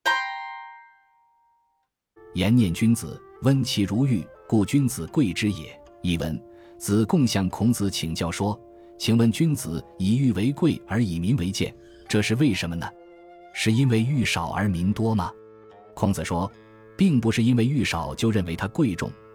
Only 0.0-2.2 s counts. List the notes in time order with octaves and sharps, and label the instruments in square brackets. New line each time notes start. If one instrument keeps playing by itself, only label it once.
[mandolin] G5 A#5 C6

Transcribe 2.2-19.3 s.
：“言念君子，温其如玉，故君子贵之也。”译文：子贡向孔子请教说。请问君子以玉为贵而以民为贱，这是为什么呢？是因为玉少而民多吗？孔子说，并不是因为玉少就认为它贵重，